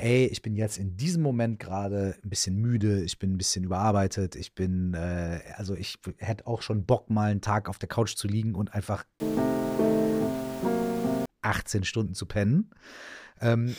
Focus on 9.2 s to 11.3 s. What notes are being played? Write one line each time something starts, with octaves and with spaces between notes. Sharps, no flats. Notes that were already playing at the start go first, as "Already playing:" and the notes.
Already playing: C3 D#3 A3
C3
D#3 A3
C3
F#3 A#3
C3